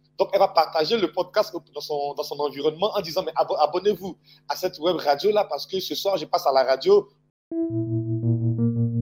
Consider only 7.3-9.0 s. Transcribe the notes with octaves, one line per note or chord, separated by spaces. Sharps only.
E4
A#2
A#2
A#2
A#2
A#2
A#3
A#2